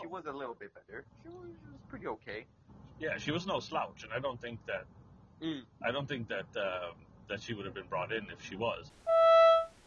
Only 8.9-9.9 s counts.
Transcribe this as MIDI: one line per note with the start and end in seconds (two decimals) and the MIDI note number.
9.08 9.62 76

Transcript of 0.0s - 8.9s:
she was a little bit better. She was, she was pretty okay. Yeah, she was no slouch, and I don't think that Mm. I don't think that um, that she would have been brought in if she was.